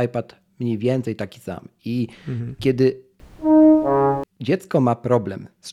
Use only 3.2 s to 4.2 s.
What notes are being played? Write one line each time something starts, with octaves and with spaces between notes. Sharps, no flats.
D#4
C#3